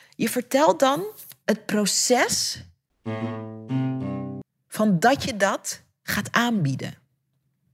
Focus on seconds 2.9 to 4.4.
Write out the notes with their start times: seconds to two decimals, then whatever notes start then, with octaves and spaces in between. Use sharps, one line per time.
3.06 A2
3.69 C3
4.00 G2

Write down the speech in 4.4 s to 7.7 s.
van dat je dat gaat aanbieden.